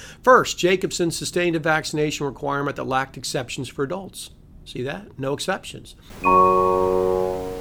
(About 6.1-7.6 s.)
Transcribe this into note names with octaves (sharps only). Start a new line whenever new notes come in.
F#2 A#5 C#6 D#7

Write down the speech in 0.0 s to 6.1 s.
First, Jacobson sustained a vaccination requirement that lacked exceptions for adults. See that? No exceptions.